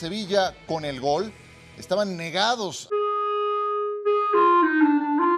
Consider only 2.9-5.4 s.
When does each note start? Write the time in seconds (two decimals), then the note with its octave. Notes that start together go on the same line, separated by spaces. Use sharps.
2.92 G#4
4.05 G#4
4.34 F4
4.62 D#4
4.81 D4
5.00 D4
5.19 F4